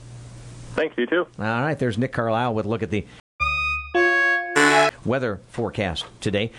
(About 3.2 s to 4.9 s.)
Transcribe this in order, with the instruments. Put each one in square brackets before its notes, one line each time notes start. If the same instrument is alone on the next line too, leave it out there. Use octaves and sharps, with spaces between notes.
[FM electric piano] D2 [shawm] D#6
[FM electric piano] F4 [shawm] C#5
[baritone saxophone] D3 [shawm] F#4 [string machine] E5 G#5